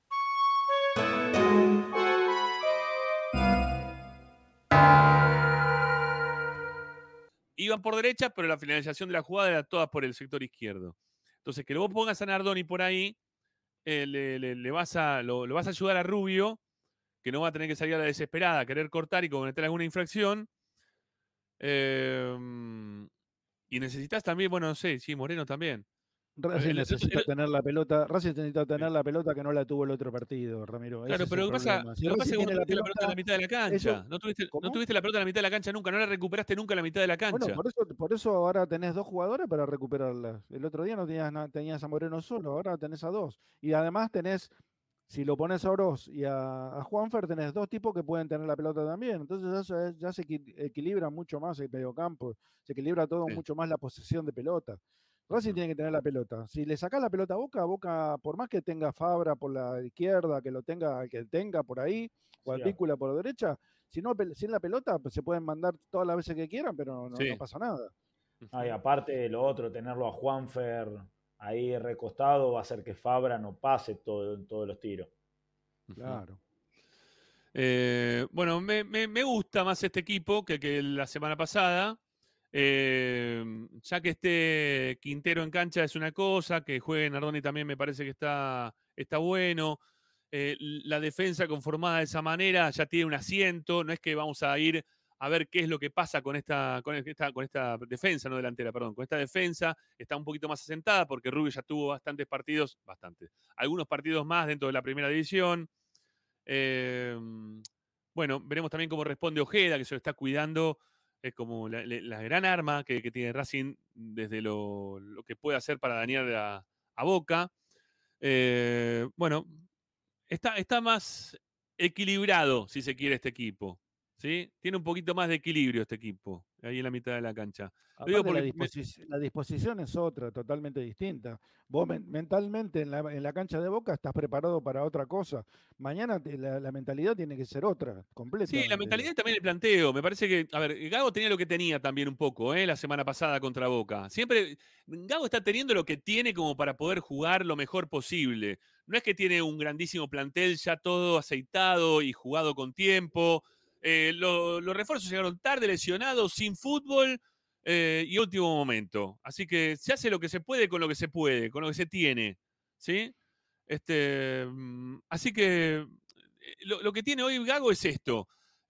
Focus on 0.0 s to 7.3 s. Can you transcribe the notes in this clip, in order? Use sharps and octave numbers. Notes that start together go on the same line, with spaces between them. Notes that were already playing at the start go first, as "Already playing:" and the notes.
C#6
C#5
B3 E4 A4
G#3 F#4 D#5
F#4 A4 C5 F#5 G#5 C#6
B5
C5 D#5 D6
C2 B3 F5 D#7
D2 A#4 B4 F6